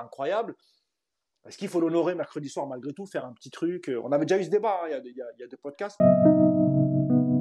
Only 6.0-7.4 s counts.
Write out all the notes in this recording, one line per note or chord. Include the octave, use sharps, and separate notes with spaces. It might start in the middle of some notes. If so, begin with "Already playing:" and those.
Already playing: C#3 F#3 B3 D#5 E5
D#4
C#3
B3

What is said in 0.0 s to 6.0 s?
incroyable. Est-ce qu'il faut l'honorer mercredi soir malgré tout, faire un petit truc On avait déjà eu ce débat, hein, il, y a, il, y a, il, y a, des podcasts,